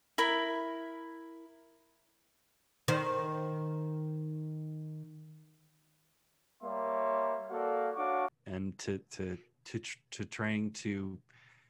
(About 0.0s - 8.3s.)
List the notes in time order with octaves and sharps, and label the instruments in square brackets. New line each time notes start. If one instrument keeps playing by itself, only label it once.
[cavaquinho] E4 A#4 B5
[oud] D#3 C5
[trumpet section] G3 A#3 A#4 C#5 E5 C6
A#3 F#4 A4 D5 F5
D4 F#4 C#5 F5 C#6 D6